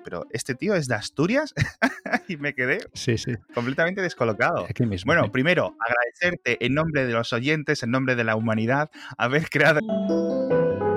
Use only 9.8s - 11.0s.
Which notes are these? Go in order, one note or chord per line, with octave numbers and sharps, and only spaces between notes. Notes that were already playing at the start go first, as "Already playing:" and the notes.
Already playing: A3
G3 E5
E4 B4
C4 C5
E3 B4
G2
G#4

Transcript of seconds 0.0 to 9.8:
pero este tío es de Asturias, y me quedé sí, sí. completamente descolocado. bueno, primero, agradecerte en nombre de los oyentes, en nombre de la humanidad, haber creado